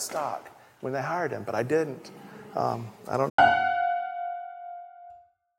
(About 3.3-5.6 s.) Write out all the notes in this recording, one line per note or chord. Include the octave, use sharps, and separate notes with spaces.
F5 F#5 F#6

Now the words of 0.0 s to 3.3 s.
stock when they hired him, but I didn't. Um, I don't